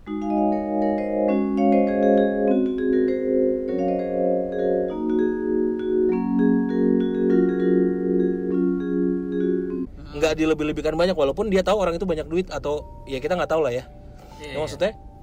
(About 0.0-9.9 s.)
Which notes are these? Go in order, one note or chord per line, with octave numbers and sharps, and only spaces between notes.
G#3 D#4 F#4
F5 G#5
D#5
C#5 F5
A#4 C#5
A#4 C#5
C5 D#5
G#3 C#4 F#4
C#5 F5
C5 D#5
G#4 C5
G#4
G#4
C4 F#4
F#4
G#4
F#4 A#4
G#4 C5
F#3 C#4 F#4 A#4 C#5
C#5 F5
C5 D#5
G#4 C5
G#4
F#4 A#4
A#3 D#4 F#4
F#4
G#4
F#4
F#3 A#3 C#4
G#4
F#4 A#4
F#4
G#4
F#3 C#4 F4 F#4 A#4
G#4
F#4 A#4
G#4
F#3 C#4 F4
G#4
G#4
F#4
C4